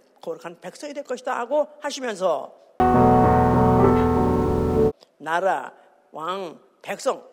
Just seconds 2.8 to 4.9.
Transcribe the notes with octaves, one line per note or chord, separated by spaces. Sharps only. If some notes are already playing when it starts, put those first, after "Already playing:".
Already playing: E2 F#4
B2 F#3 A3
E2
B2 F#3 A3
G4
E2 A4
D3 F#3 A3
E2
D3 F#3 A3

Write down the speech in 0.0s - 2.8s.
거룩한 백성이 될 것이다 하고 하시면서